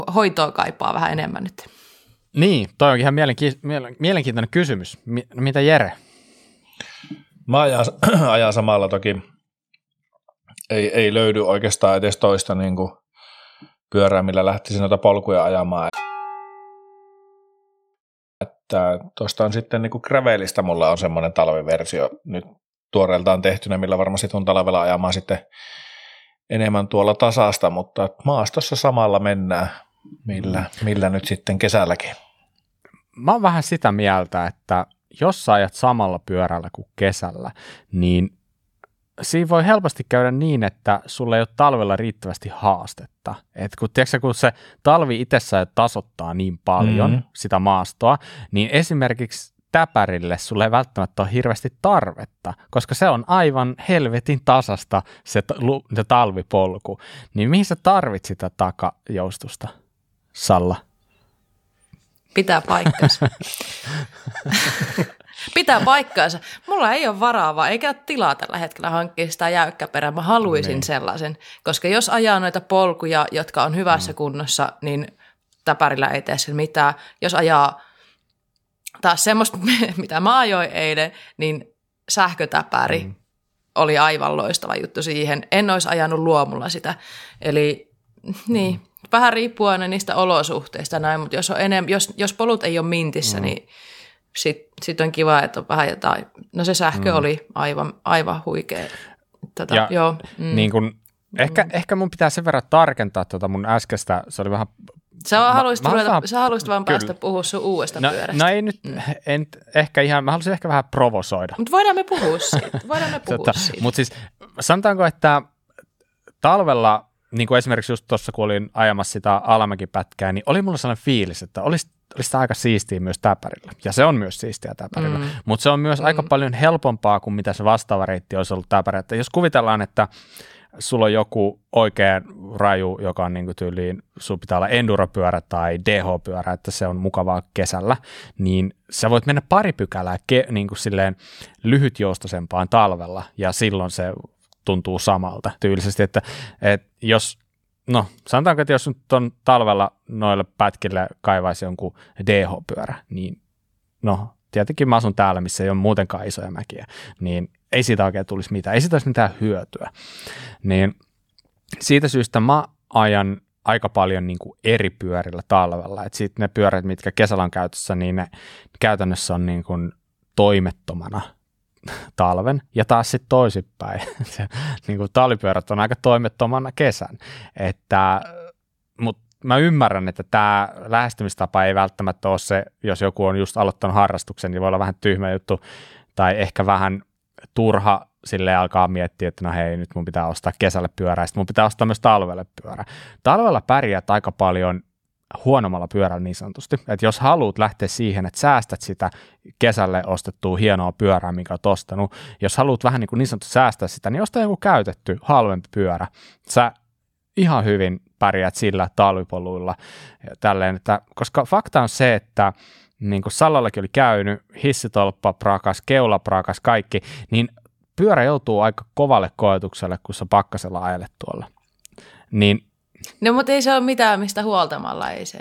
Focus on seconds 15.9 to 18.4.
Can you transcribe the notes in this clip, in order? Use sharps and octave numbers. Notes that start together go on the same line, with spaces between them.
G4 G#5 A5 F6